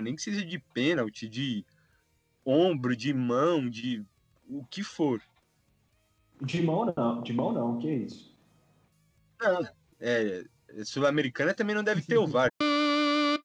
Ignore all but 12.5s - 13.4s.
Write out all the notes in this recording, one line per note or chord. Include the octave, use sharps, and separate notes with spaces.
D4